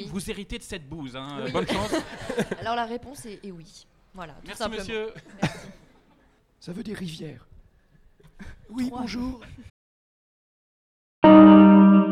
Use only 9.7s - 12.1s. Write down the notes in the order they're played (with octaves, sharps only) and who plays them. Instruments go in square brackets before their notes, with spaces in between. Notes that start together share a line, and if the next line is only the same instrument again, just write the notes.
[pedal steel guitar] G3 [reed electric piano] D#4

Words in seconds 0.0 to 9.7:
Oui. Vous héritez de cette bouse. hein. Oui. Bonne chance. Alors la réponse est, est oui. Voilà, tout Merci, simplement. monsieur. Ça veut dire rivière. Oui, bonjour.